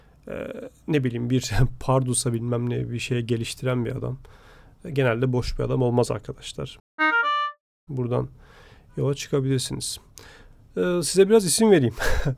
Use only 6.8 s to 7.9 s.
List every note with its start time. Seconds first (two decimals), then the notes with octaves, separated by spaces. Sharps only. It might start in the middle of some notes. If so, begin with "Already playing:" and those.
6.99 D#4
7.11 A#4
7.23 D5